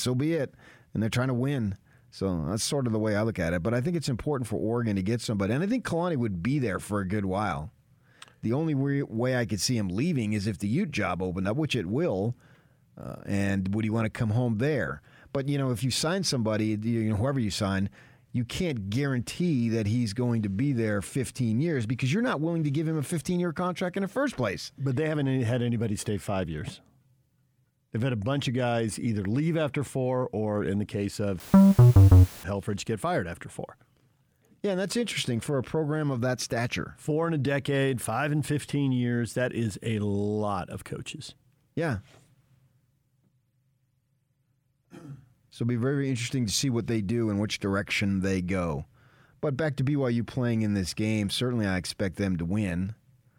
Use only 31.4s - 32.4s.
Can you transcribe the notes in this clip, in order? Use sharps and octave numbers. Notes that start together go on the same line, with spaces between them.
G3
B2
G2
F#2